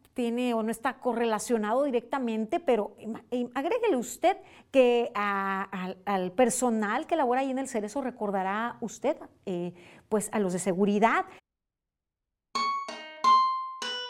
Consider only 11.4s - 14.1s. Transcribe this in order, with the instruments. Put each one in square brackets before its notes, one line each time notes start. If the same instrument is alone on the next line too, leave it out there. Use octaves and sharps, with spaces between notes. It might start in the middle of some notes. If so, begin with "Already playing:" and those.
[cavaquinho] C#6
D#4
C6
B4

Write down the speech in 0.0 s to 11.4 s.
tiene o no está correlacionado directamente, pero agréguele usted que al personal que labora ahí en el Cerezo recordará usted, eh, pues a los de seguridad,